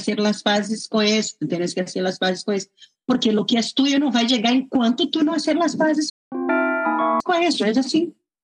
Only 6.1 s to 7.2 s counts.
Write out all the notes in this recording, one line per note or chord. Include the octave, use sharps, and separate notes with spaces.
C4 F4
D#4 E5 A5 F6 A6 D7
A#3 D#4 G#5 B5 D#6
A#3 E5 C#6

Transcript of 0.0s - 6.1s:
fazer as pazes com isso, tienes que fazer as pazes com isso Porque o que é tuyo não vai chegar enquanto tu não fazer as pazes